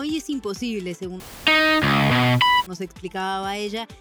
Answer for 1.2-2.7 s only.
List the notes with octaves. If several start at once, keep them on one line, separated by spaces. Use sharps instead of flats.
D#4
C#2
B2
B5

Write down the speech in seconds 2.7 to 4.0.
nos explicaba ella,